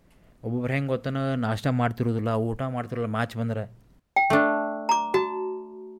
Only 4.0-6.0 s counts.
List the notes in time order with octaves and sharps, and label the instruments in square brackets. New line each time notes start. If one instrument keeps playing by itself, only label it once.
[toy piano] G5
[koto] A3 D4
[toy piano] A#5 D6
[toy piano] F#4 [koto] A5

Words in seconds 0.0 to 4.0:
ಒಬ್ಬೊಬ್ರು ಹೆಂಗೆ ಗೊತ್ತಾನ ನಾಷ್ಟ ಮಾಡ್ತಿರೋದಿಲ್ಲ ಊಟ ಮಾಡ್ತಿರೋಲ್ಲ ಮ್ಯಾಚ್ ಬಂದ್ರೆ.